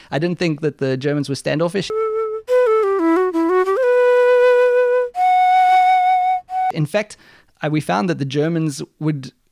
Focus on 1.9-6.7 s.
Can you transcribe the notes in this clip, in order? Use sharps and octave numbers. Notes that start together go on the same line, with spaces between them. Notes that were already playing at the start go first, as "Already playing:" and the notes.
Already playing: A4
B4
A4
G4
E4
F#4
E4
F#4
G4
C5
B4
F#5
F#5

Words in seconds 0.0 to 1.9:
I didn't think that the Germans were standoffish.